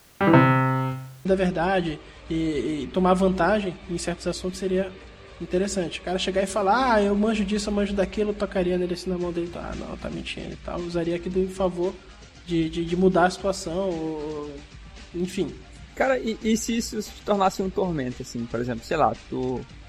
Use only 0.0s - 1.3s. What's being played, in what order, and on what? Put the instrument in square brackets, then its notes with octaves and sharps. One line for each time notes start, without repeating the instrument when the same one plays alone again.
[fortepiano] G3
E3
C3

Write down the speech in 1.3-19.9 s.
da verdade e, e tomar vantagem em certos assuntos seria interessante. O cara chegar e falar, ah, eu manjo disso, eu manjo daquilo, eu tocaria nele assim na mão dele, ah, não, tá mentindo e tal. Usaria aquilo em favor de, de, de mudar a situação, ou, enfim. Cara, e, e se isso se tornasse um tormento, assim, por exemplo, sei lá, tu